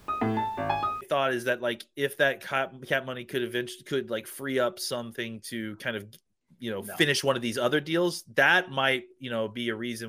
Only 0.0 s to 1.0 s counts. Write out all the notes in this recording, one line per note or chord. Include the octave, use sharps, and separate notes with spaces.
D#6
A2
A5
G#1
G#5
D#6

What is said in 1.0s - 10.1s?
thought is that like if that cap, cap money could eventually could like free up something to kind of you know no. finish one of these other deals, that might you know be a reason